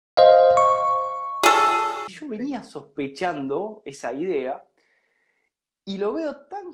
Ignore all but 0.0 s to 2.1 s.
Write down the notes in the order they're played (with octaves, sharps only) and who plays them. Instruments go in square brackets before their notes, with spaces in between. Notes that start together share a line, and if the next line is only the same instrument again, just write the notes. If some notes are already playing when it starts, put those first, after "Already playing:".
[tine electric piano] C5 D#5 F5
C#6
[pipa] G#4 A4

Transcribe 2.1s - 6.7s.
yo venía sospechando esa idea, y lo veo tan